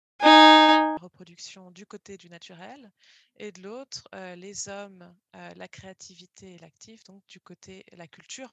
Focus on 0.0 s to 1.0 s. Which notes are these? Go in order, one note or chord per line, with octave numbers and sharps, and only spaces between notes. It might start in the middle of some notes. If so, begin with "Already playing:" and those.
D#4 G#5